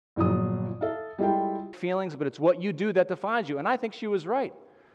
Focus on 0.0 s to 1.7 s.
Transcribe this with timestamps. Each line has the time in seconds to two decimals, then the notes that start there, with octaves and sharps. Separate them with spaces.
0.16 G1 A#2 F3 F#3 G#4 D#6
0.81 A4 E5 F5
1.18 G3 G#3 E4 F4 A4 G5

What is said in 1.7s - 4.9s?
feelings, but it's what you do that defines you. And I think she was right.